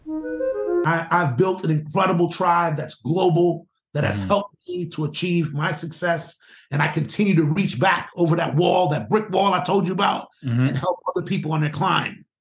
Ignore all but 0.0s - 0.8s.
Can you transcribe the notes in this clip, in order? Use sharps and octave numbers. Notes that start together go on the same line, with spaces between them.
D#4
B4
C5
G#4
F4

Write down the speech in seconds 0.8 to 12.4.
I, I've built an incredible tribe that's global that has Mhm. helped me to achieve my success. And I continue to reach back over that wall, that brick wall I told you about, Mhm. and help other people on their climb.